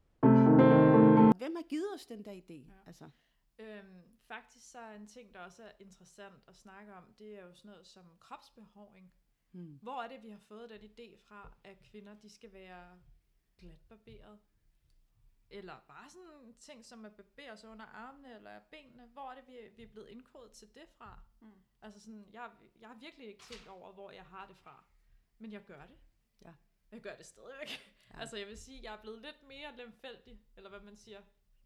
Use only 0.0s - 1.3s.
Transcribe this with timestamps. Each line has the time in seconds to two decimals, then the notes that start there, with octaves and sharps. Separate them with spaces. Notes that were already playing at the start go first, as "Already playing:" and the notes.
0.23 C3 A3
0.46 D#3
0.59 C4
0.70 D#3
0.94 D#3 A3
1.17 A3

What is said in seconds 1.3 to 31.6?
Hvem har givet os den der idé? Ja. Altså, Øhm, faktisk så er en ting, der også er interessant at snakke om, det er jo sådan noget som kropsbehåring. hmm. Hvor er det, vi har fået den idé fra, at kvinder de skal være glatbarberet? Eller bare sådan ting, som at barbere sig under armene eller benene. Hvor er det, vi, vi er blevet indkodet til det fra? Mm. Altså sådan, jeg, jeg har virkelig ikke tænkt over, hvor jeg har det fra. Men jeg gør det. Ja. Jeg gør det stadigvæk. Ja. Altså jeg vil sige, jeg er blevet lidt mere lemfældig, eller hvad man siger.